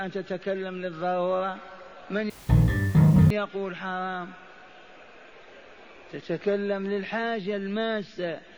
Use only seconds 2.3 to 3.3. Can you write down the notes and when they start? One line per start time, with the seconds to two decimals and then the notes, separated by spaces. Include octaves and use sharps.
2.49 A#1 D#3
2.67 G2
2.95 G#2 D#3 F#3
3.14 F#2 D#3 A3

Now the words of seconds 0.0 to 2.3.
أن تتكلم للضرورة؟ من